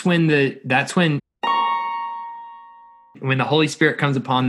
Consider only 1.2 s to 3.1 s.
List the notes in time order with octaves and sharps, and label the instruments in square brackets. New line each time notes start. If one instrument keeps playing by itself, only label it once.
[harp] A#5 C#6